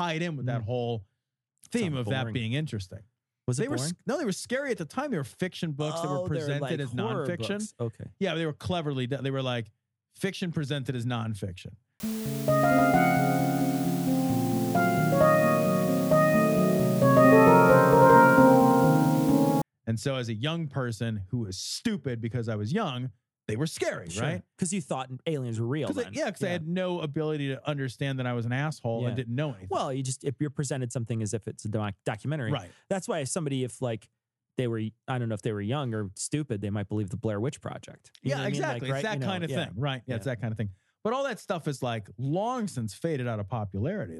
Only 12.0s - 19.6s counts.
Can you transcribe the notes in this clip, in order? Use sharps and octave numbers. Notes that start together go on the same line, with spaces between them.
A3
C#3
C#3 D#5
F5
C4
F5
F3 F#5
C#3
C#3
C4
F3
C4
A#2
A3
F#3 F5
D#3
C#5
D#3 D#5
A#3
F#3
C4
D#3 D#5
A3
F#3
C3
C3 C#5
D#5
C4
A4
F3 A#4
C#3 C5
C#3 A#4
C5
A#4
A#3
A#3 C4
A#3
D#3
D#3
A3 C#4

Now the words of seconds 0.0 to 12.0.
tied in with that mm. whole theme of that being interesting. Was it they were no, they were scary at the time. They were fiction books that Oh, were presented like as nonfiction. books. Okay. Yeah, they were cleverly done. They were like fiction presented as nonfiction.